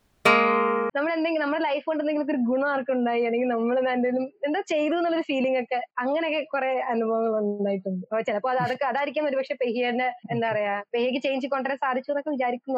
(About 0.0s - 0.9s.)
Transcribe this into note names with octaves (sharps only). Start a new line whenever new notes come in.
G#3 A#3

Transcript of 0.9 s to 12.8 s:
നമ്മൾ എന്തെങ്കിലും നമ്മുടെ ലൈഫ് കൊണ്ട് എന്തെങ്കിലും ഒരു ഗുണം ആർക്കും ഉണ്ടായി. അല്ലെങ്കിൽ നമ്മൾ എന്തെങ്കിലും എന്താ ചെയ്തു എന്നുള്ളൊരു ഫീലിംഗ് ഒക്കെ അങ്ങനെയൊക്കെ കുറെ അനുഭവങ്ങൾ ഉണ്ടായിട്ടുണ്ട്. അപ്പൊ ചിലപ്പോ അത് അതൊക്കെ അതായിരിക്കും ഒരുപക്ഷെ പെഹിയുടെ എന്താ പറയാ പെഹിക്ക് ചേഞ്ച് കൊണ്ടുവരാൻ സാധിച്ചു എന്നൊക്കെ വിചാരിക്കുന്നു.